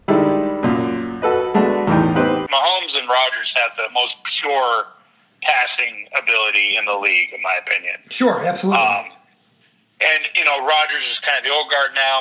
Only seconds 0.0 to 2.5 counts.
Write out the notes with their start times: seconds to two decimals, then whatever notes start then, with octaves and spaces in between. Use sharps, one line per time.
0.08 D#3 G3 G#3 D4 E4 A4
0.63 F#2 A#2
1.22 F#4 A4 B4 D#5
1.54 G#3 A3 B3 D4 F#4
1.87 E2 A2 E3 D#4 G5
2.16 B3 C4 D#4 G4 B4 C5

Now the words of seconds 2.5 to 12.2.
Mahomes and Rodgers have the most pure passing ability in the league, in my opinion. sure, absolutely. Um, and you know, Rodgers is kind of the old guard now.